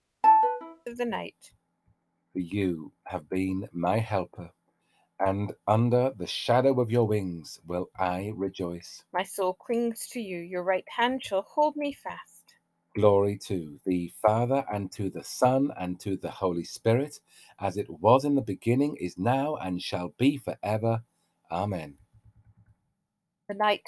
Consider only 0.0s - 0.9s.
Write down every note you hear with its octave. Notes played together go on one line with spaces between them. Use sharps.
E4 A5
B4
E4